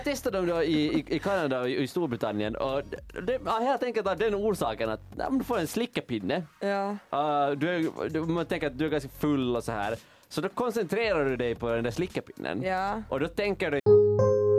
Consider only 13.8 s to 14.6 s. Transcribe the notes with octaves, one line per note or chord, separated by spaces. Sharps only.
G#2 G#4
G#2 C5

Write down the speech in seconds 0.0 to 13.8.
testade de då i, i, i Kanada och i, i Storbritannien och det, det, ja, helt enkelt av den orsaken att ja, men du får en slickepinne Ja. Uh, du är, du, man tänker att du är ganska full och så här. Så då koncentrerar du dig på den där slickapinnen. Ja. Och då tänker du